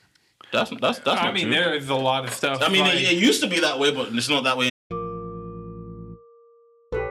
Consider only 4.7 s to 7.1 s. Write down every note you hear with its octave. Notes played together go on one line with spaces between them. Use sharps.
A1 F3 A#4 D6
A#1 G4 A4 B4 C#5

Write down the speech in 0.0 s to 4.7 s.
That's that's that's I mean, true. there is a lot of stuff. I mean, like, it, it used to be that way, but it's not that way